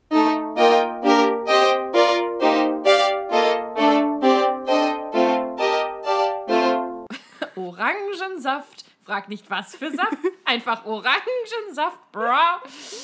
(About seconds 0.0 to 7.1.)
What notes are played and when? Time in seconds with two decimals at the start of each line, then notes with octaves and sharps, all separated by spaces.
0.12 A3 D#4 A4
0.57 A#3 F4 A#4 D#5 G5
1.03 A#3 D4 G4 A#4
1.48 C4 G4 C5 D#5 G5
1.94 F4 A#4 D5
2.40 A#3 D#4 G4 C5
2.85 G4 D5 F5
3.31 A#3 F4 A4 D#5
3.76 A3 D4 A4
4.22 C4 G4 D5
4.67 D4 A4 C5 D#5 G5
5.13 A3 C4 F4 A4 C5
5.58 G4 A#4 D#5 A5
6.04 G4 D5 F5 A5
6.49 A3 C4 F4 C5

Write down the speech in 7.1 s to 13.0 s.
Orangensaft. Frag nicht, was für Saft. Einfach Orangensaft, bra.